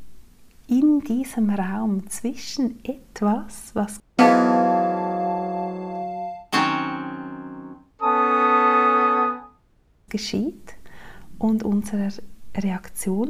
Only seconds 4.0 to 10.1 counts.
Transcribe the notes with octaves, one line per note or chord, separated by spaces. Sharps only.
G#2 E3 F#3 B3 D#4 F5 A5
D#3 F#3 C4 C#4 C#5
B3 C#4 A4 G#5 A5 D#6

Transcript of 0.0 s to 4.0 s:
in diesem Raum zwischen etwas, was